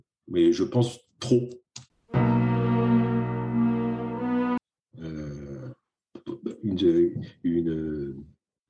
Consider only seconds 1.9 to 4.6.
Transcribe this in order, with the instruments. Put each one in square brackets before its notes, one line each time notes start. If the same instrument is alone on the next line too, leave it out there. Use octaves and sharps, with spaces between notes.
[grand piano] B1 B2 F#3 [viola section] A#3
[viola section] A#3
B3